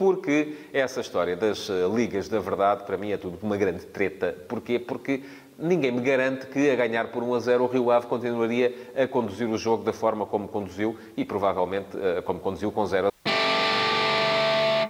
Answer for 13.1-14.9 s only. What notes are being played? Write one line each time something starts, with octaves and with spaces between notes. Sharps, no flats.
A3 G4